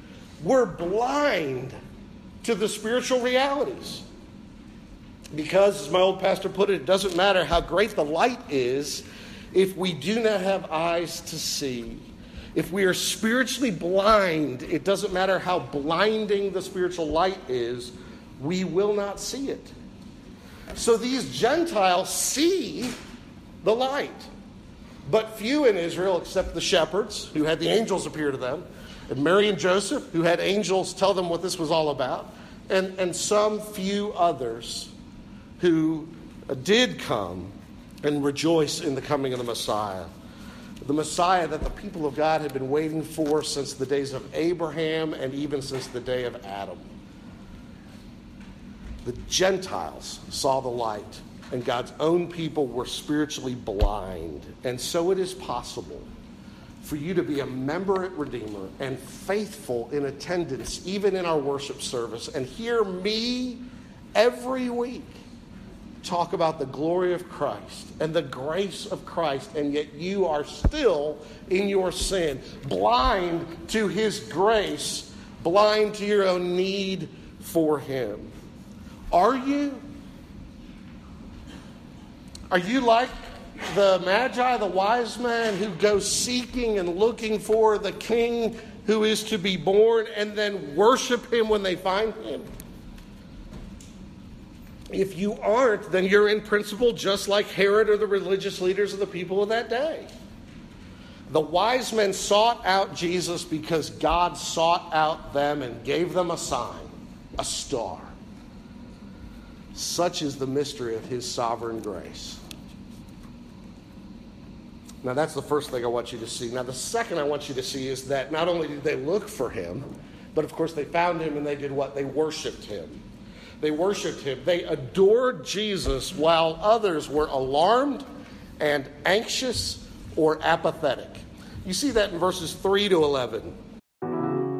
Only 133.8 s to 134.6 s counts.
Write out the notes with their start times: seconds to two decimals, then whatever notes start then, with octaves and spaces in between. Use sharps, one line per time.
134.02 E2 F#4
134.12 E4
134.19 C#3 F#4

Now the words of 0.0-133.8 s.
We're blind to the spiritual realities. Because, as my old pastor put it, it doesn't matter how great the light is if we do not have eyes to see. If we are spiritually blind, it doesn't matter how blinding the spiritual light is, we will not see it. So these Gentiles see the light. But few in Israel, except the shepherds, who had the angels appear to them, and Mary and Joseph, who had angels tell them what this was all about, and, and some few others who did come and rejoice in the coming of the Messiah. The Messiah that the people of God had been waiting for since the days of Abraham and even since the day of Adam. The Gentiles saw the light and God's own people were spiritually blind. And so it is possible for you to be a member at Redeemer and faithful in attendance, even in our worship service, and hear me every week talk about the glory of Christ and the grace of Christ, and yet you are still in your sin, blind to His grace, blind to your own need for Him. Are you? Are you like the Magi, the wise men who go seeking and looking for the king who is to be born and then worship him when they find him? If you aren't, then you're in principle just like Herod or the religious leaders of the people of that day. The wise men sought out Jesus because God sought out them and gave them a sign, a star. Such is the mystery of his sovereign grace. Now, that's the first thing I want you to see. Now, the second I want you to see is that not only did they look for him, but of course they found him and they did what? They worshiped him. They worshiped him. They adored Jesus while others were alarmed and anxious or apathetic. You see that in verses 3 to 11.